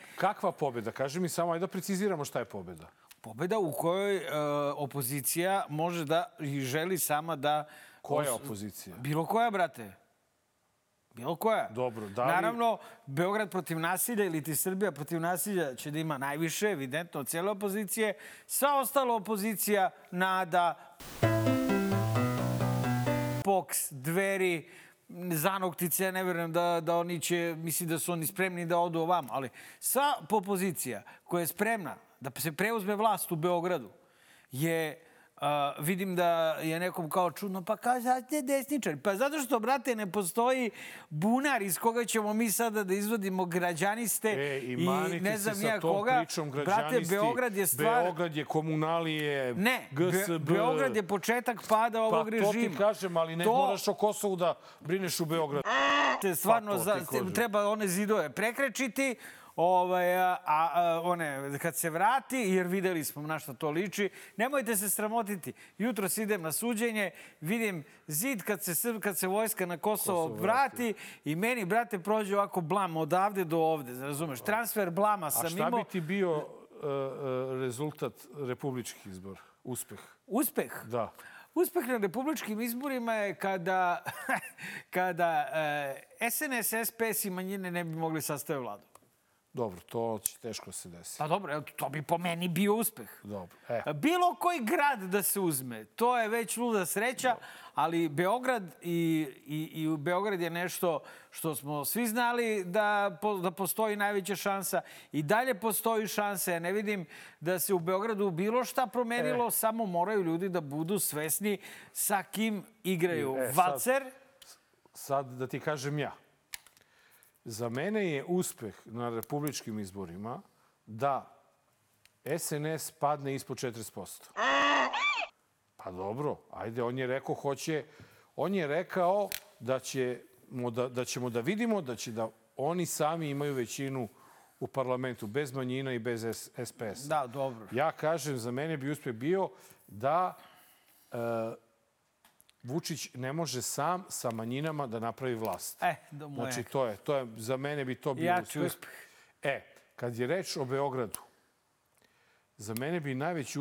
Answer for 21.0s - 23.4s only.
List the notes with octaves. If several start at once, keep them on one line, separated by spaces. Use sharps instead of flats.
A2 E4
C4
G3
A2
B2
B1
B1
B2
B2 D4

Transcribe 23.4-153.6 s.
POKS, Dveri, zanoktice, ja ne verujem da, da oni će, mislim da su oni spremni da odu ovam, ali sva opozicija koja je spremna da se preuzme vlast u Beogradu je a, vidim da je nekom kao čudno, pa kao zašto je desničar? Pa zato što, brate, ne postoji bunar iz koga ćemo mi sada da izvodimo građaniste E, i manite ne znam sa ja tom koga. pričom Brate. Beograd je stvar... Beograd je komunalije, Ne, GSB. Be Beograd je početak pada Pa ovog to režima. ti kažem, ali ne To- moraš o Kosovu da brineš u Beogradu. te stvarno Pa to za, treba one zidove prekrečiti, ovaj, a, a, one, kad se vrati, jer videli smo na što to liči, nemojte se sramotiti. Jutro idem na suđenje, vidim zid kad se, kad se vojska na Kosovo, Kosovo vrati i meni, brate, prođe ovako blam odavde do ovde, razumeš? Transfer blama A sam šta imao. bi ti bio uh, rezultat republičkih izbora? Uspeh? Uspeh? Da. Uspeh na republičkim izborima je kada, kada e, SNS, SPS i manjine ne bi mogli sastaviti vladu. Dobro, to će teško se desiti. Pa dobro, to bi po meni bio uspeh. Dobro. E, Bilo koji grad da se uzme, to je već luda sreća, ali Beograd i, i, i u Beograd je nešto što smo svi znali da, da postoji najveća šansa i dalje postoji šansa. Ja ne vidim da se u Beogradu bilo šta promenilo, E. samo moraju ljudi da budu svesni sa kim igraju. E, sad- Valcer, sad da ti kažem ja. Za mene je uspeh na republičkim izborima da SNS padne ispod 40%. Pa dobro, ajde, on je rekao hoće, on je rekao da, ćemo da, da ćemo da vidimo da će da oni sami imaju većinu u parlamentu, bez manjina i bez SPS. da, dobro. Ja kažem, za mene bi uspeh bio da e, Vučić ne može sam sa manjinama da napravi vlast. E, do moje. Znači, to je, to je, za mene bi to bio Jači uspeh. uspeh. E, kad je reč o Beogradu, za mene bi najveći